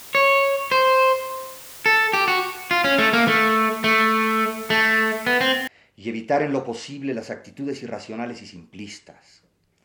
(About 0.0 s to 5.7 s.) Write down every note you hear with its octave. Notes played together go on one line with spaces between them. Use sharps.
C#5
C5
A4
G4
F#4
F4
C#4
A3
A#3
A3
A3
A3
B3
C4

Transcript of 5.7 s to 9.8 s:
y evitar en lo posible las actitudes irracionales y simplistas